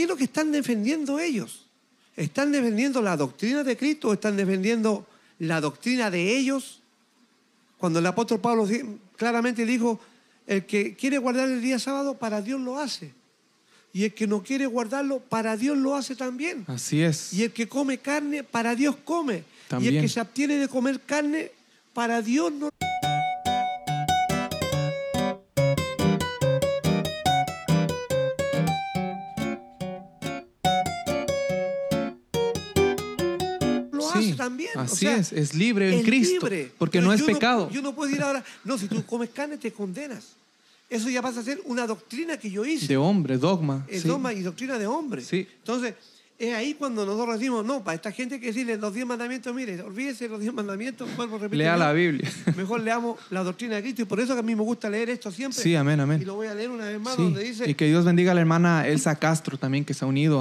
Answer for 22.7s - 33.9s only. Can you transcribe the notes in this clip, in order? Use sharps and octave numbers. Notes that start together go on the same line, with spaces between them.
F#5
D3 F#5
G3 B3 F#5
D3 F#5
F#5
G3 B3 E5
D#5
C5
D3 C#5
G3 B3
C#3 C#5
C5
E3 G3 A#3 D4 B4
B4
C#3 C5
C#5
E3 G3 A#3 D4 D#5
D#5
C#3 F#5
E5
E3 G3 A#3 D4 B4
B4
C#3 C5
C#5
E3 G3 A#3 D4
G5
F#3
A3 C#4 F4
F#3
A3 C#4 F4
F#3 F#5
F5
A3 C#4 F4 D5
C#5
F#3
A3 C#4 F4
F#3 A#4
G#4
B3 D4 F4 G4
G#4
F#3 F4
F#4
B3 D4 F4 G#4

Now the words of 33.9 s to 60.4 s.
lo Sí, hace también. O así sea, es, es libre en Cristo, libre. porque Pero no es pecado. yo no puedo decir ahora, no, si tú comes carne te condenas. Eso ya pasa a ser una doctrina que yo hice. De hombre, dogma. es sí. dogma y doctrina de hombre. Sí. Entonces, es ahí cuando nosotros decimos, no, para esta gente que decirle los diez mandamientos, mire, olvídese de los diez mandamientos, vuelvo a repetir. Lea la Biblia. Mejor leamos la doctrina de Cristo y por eso que a mí me gusta leer esto siempre. Sí, amén, amén. Y lo voy a leer una vez más Sí, donde dice... Y que Dios bendiga a la hermana Elsa Castro también que se ha unido.